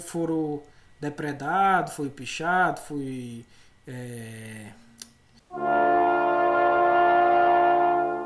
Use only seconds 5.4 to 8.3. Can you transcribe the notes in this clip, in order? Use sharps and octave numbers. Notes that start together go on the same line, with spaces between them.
D2 F4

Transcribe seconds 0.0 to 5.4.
foram depredados, foi pichado, foi é,